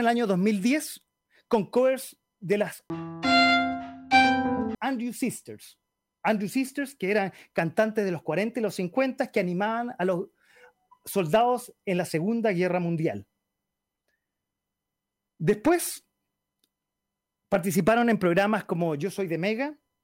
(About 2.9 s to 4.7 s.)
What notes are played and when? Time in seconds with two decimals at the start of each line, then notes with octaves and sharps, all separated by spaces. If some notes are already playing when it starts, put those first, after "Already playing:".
Already playing: E3
3.23 C4 F5
4.12 C4 G5
4.24 B3
4.45 B3
4.57 A3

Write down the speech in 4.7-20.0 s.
Andrew Sisters. Andrew Sisters, que eran cantantes de los 40 y los 50, que animaban a los soldados en la Segunda Guerra Mundial. Después participaron en programas como Yo Soy de Mega,